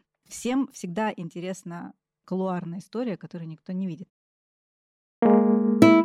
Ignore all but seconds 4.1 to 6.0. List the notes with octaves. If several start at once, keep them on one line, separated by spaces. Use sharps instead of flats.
G#3 A#3
E4